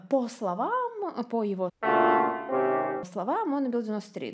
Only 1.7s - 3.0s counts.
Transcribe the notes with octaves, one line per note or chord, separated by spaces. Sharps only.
A#2 C#3 A3 D4 F4 F#4
G#1 C3 C4 C#4 G4